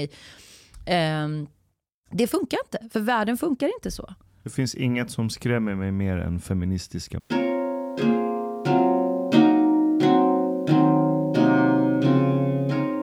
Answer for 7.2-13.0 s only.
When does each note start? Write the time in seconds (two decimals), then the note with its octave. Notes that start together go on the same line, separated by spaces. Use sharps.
7.30 C4 F4 A#4 C#5
7.97 A#3 F4 G#4 C5
8.65 F#3 C4 F4
9.32 A#3 D#4 F#4 A#4
10.00 F#3 C4 F#4
10.67 D#3 F#3 C4
11.34 C3 F#3 A#3 D#4
12.02 C#3 F3 C4 F#4
12.69 C4 D#4 A#4 C#5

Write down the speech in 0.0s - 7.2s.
i. Ehm, det funkar inte, för världen funkar inte så. Det finns inget som skrämmer mig mer än feministiska